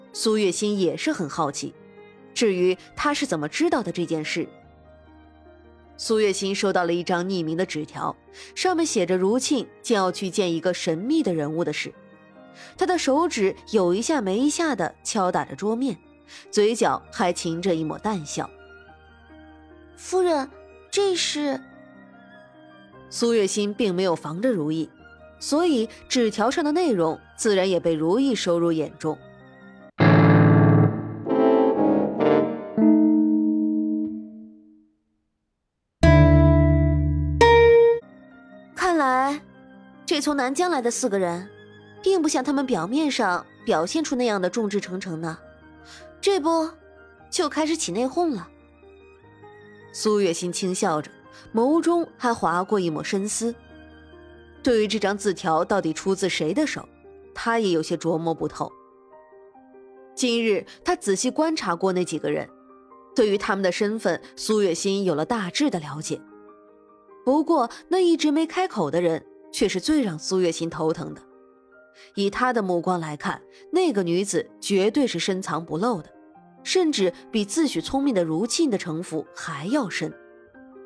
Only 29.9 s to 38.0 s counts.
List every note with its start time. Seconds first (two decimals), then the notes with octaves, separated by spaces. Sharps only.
30.00 A2 D3 E3
31.27 A3 C4 C#4 E4 G4 A4
31.74 D2 A#2 D#3 G#3 C#4 D#4
32.17 G#2 D3 G3 A#3 D#4 G4
32.78 A3 D#4
36.03 D#2 D3 E4
37.41 A#4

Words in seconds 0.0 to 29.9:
苏月心也是很好奇。至于他是怎么知道的这件事，苏月心收到了一张匿名的纸条，上面写着如沁将要去见一个神秘的人物的事。他的手指有一下没一下的敲打着桌面，嘴角还噙着一抹淡笑。夫人，这是……苏月心并没有防着如意，所以纸条上的内容自然也被如意收入眼中。